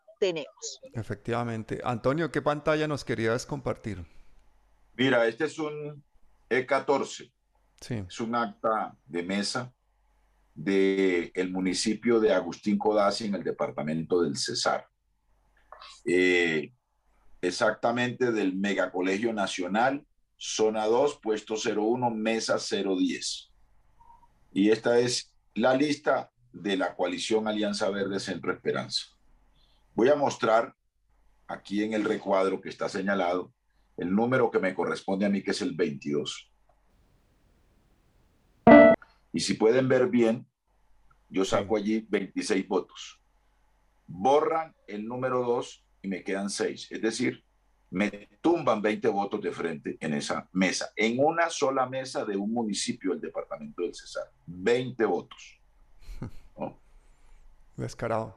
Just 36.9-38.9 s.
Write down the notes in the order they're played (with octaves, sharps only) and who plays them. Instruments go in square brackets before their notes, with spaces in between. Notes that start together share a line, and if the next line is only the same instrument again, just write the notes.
[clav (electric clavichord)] A#3 D4 [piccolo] E5